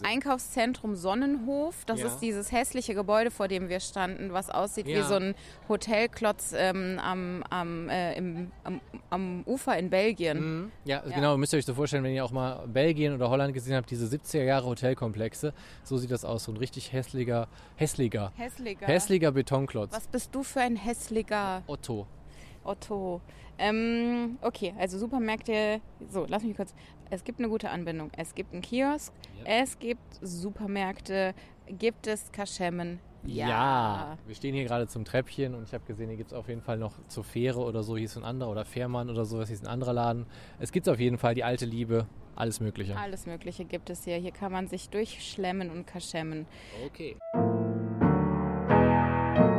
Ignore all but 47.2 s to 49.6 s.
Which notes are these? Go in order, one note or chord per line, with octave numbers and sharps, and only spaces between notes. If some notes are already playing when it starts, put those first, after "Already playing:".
Already playing: E5
A2 F3 A#3
D#2 D3 F#3 A3
E2 B2 G#3 B3
A#2 F#3 A3 D#5